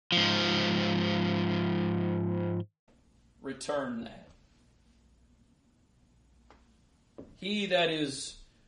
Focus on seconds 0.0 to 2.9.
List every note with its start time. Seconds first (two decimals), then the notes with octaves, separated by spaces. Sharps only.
0.12 G#2 F3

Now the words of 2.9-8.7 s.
return that. He that is